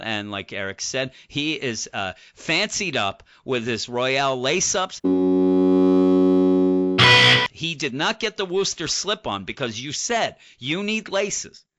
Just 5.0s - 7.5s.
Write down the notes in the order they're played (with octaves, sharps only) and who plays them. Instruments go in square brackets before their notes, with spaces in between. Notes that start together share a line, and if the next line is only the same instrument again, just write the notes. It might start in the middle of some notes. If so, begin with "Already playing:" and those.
[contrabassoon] F#2
[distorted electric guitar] B1 B4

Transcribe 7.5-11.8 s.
He did not get the Wooster slip on because you said you need laces.